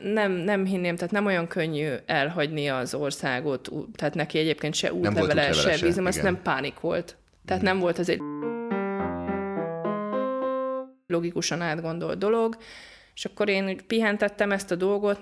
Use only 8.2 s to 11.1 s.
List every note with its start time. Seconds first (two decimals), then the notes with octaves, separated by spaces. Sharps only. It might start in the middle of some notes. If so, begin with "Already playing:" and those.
Already playing: D3
8.42 A#3
8.71 G3
8.99 F2
9.27 G3
9.56 E3
9.85 G#3
10.13 C4
10.42 C4